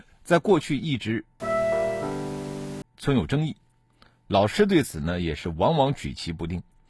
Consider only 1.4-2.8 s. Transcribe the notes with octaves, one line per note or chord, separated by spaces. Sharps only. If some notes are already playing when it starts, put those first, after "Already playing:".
A#2 G3 A#3 E5
A#2 G3 A#3
D3 G3 B3 D4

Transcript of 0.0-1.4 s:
在过去一直